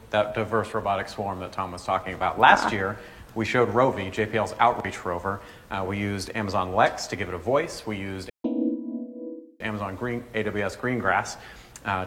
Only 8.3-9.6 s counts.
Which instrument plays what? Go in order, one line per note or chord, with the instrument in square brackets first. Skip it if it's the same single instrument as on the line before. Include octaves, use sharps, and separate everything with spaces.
[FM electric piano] A#3 B3 C#4 D#4 E4 B4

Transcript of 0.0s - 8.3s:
that diverse robotic swarm that Tom was talking about. Last year, we showed ROV-E, JPL's outreach rover. Uh, we used Amazon Lex to give it a voice. We used